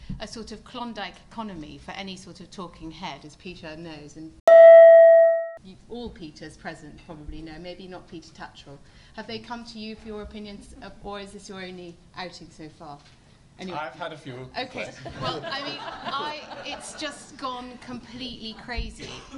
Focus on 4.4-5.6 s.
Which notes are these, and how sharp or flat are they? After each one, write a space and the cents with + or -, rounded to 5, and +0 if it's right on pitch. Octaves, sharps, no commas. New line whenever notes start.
E5 +10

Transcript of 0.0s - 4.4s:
a sort of Klondike economy for any sort of talking head, as Peter knows, and